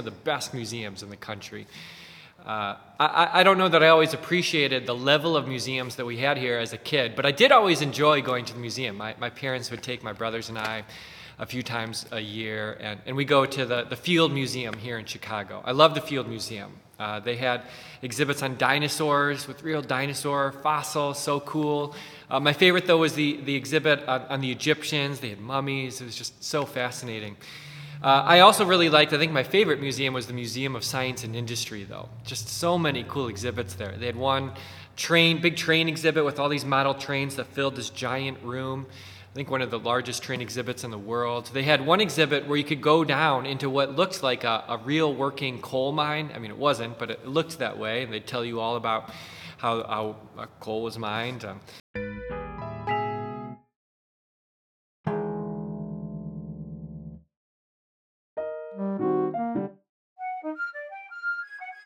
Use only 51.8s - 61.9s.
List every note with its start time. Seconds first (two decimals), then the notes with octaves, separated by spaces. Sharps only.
51.95 F1 G#2 B4 A6 D7
52.16 A1
52.30 D#2 G3 G#4
52.58 A2 E5 B5
52.87 C#2 B2 G#4 E5 G#5 B6 F7
55.07 D2 D#3 E3 G#3 G5 C6
58.37 A#4 D#5
58.74 G3
58.99 D#3 G3 C4 F#4
59.34 A#3 F5
59.54 D3 G3
60.17 F#5
60.42 D#4
60.55 F6
60.73 D5
60.89 G5
61.10 F6
61.42 G#6
61.60 F#5
61.72 G#6